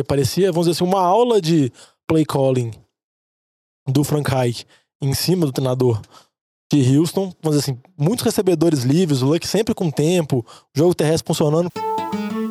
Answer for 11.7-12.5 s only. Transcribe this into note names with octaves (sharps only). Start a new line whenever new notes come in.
A4
E4
G#3
A3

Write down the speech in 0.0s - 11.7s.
Parecia, vamos dizer assim, uma aula de play calling do Frank Reich em cima do treinador de Houston. Vamos dizer assim, muitos recebedores livres, o Luck sempre com tempo, o jogo terrestre funcionando